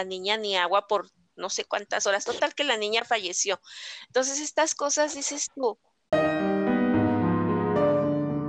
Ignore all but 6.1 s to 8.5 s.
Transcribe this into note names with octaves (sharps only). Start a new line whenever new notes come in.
D#3 D#5
G3
B3
G#2
F3
G#3
D3 D5
D3
D3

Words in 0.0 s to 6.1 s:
niña ni agua por no sé cuántas horas, total que la niña falleció. Entonces estas cosas dices tú,